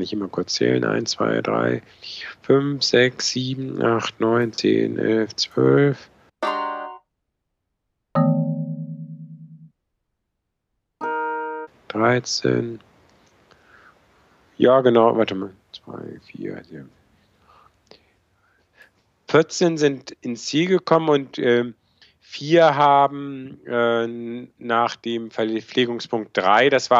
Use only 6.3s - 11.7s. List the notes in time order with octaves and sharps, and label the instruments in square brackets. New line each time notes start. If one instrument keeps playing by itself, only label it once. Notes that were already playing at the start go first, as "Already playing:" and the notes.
[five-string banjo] G#3 D4 G4 [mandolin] F#4 A#5 C6
[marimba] D#3 E3 A3 B3
[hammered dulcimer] D#4 A#4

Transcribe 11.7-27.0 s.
13. Ja, genau, warte mal. 2, 4, 7. 14 sind ins Ziel gekommen und äh, Vier haben äh, nach dem Verpflegungspunkt drei, das war